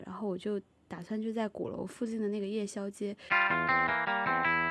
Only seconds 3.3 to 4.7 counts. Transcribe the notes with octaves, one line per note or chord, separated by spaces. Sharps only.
G3 F4
E2 F4
E2 C4
E3 A#3
G3 A#3
E2 C4
E2 E4